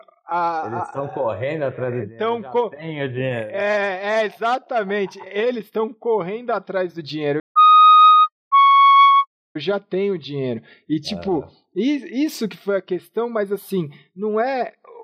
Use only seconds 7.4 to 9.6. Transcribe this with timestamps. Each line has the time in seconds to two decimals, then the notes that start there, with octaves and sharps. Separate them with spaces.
7.56 D#6
8.52 C#6